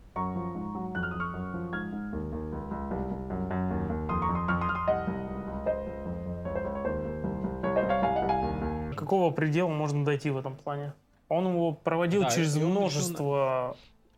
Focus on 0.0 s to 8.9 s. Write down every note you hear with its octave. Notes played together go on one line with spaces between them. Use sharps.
F#2 A#5 C#6
F3
G#2
F#3
F2 F#6
F6
F2 D#6
C#6 F6
F#2
F3
G#2 F6 G#6
G#2
D#2
D#2
C#2
C#2
C2
C2
F#2
F#2
D#2
D#2
F2 C6 D#6
A#5 C#6
F2
C6 D#6
F2 C#6 F6
C6 D#6
F2 F6
C6 D#6
C2 D#5 F#5
C2
C#2
C#2
C#2 C5 D#5
C#2
F2
F2
C#2 C#5
C5
C#2 C#5
C#5
D#2 C5
D#2
C2
C2
C2 C#5
C5 D#5
C2
C#5 F5
C2 F5 G#5
D#5 F#5
C2
F5 G#5
D#2
D#2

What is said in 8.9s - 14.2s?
до какого предела можно дойти в этом плане. Он его проводил да, через множество на...